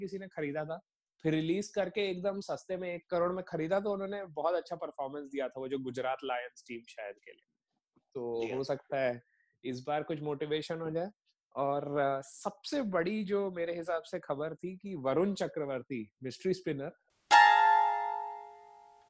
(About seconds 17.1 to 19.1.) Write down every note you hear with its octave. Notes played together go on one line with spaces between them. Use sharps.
G#4 F5 A5 A#5